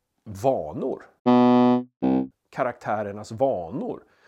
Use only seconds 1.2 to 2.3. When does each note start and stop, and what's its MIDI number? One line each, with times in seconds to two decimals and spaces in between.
1.26 1.75 47
2.02 2.19 36